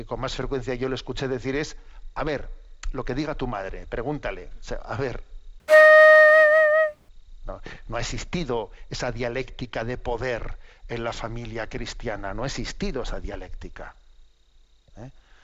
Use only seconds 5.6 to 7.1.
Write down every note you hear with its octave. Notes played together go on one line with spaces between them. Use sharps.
D#5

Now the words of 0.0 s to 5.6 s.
con más frecuencia yo le escuché decir es, a ver, lo que diga tu madre, pregúntale, o sea, a ver,